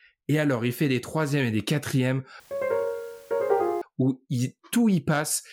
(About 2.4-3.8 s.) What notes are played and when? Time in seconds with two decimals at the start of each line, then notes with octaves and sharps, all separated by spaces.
2.51 C#5
2.61 C5
2.70 A#4 C#5
3.31 A#4 C#5
3.40 G#4 C5
3.50 G4 A#4
3.60 F4 G#4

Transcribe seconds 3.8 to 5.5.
où il, tout y passe.